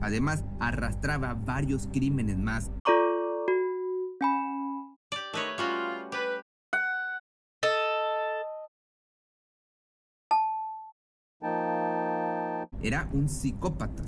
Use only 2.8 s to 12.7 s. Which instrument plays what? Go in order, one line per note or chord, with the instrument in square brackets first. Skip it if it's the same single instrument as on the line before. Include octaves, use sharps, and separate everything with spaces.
[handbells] F4 A4 D5 A#5 C#6 D6
F#4
C#4 G#5 B5
[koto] G4 D5
[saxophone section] D#3 D#5 [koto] A3 B4 C#5
[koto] G3 C#4 F#4 [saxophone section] F4
[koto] G4 [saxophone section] B4
[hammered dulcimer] F#5
[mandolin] A4 [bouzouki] D#5
[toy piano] A5
[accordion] F3 A#3 D#4 G5 A5